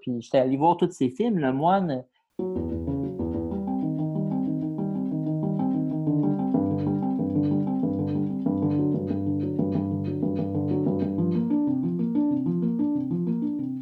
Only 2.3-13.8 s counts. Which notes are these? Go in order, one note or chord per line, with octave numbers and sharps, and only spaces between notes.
F#3
E2
E2
C#3
F#3
E2
E2
G3
C4
D#3
D#3
G3
C4
D#3
D#3
G3
C4
D#3
D#3
G3
C4
D#3
D#3
D3
G3
C4
G2
D3
G3
C4
G2
D3
G3
C4
G2
D3
G3
C4
G2
D3
F#3
G2
G2
D3
F#3
G2
G2
D3
F#3
G2
G2
D3
F#3
G2
G2
F3
A#3
D4
C3
F3
A#3
D4
C3
F3
A#3
D4
C3
F3
A#3
D4
C3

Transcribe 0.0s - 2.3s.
Puis j'étais allé voir tous ces films. Le moine,